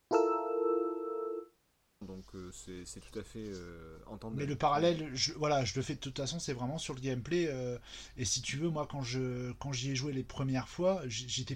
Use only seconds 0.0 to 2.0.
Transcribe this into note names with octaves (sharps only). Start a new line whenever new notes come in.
E4 F4 A4 A#4 E6